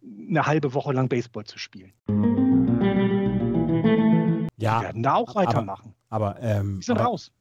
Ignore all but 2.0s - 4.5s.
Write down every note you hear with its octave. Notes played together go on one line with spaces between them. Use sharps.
G#2
A#3
C4
B1
A#2
G3
G3
G3
B1
A#2
E3
E3
A3
A3
E3
E3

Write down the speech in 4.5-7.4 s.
Ja, die werden da auch weitermachen. Aber, aber ähm, die sind aber, raus.